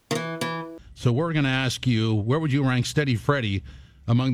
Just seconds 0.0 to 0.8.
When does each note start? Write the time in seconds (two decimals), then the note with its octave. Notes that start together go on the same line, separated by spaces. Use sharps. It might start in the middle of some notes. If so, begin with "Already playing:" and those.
0.11 D#3
0.15 E3
0.41 E3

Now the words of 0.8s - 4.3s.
So we're going to ask you, where would you rank Steady Freddie among